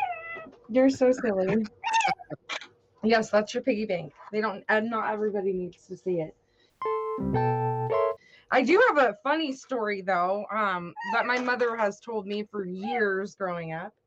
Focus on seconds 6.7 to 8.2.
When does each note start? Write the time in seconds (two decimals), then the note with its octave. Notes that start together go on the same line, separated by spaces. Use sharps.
6.82 A4 C6
7.18 C#2 G3 C4
7.33 B2 A4 G5 A5
7.90 A4 A#4 C#5 E5 C6